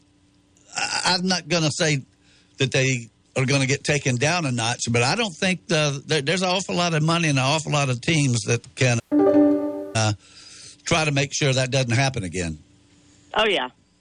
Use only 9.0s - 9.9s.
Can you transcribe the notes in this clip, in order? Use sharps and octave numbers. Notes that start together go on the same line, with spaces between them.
D4
G4
D5
D4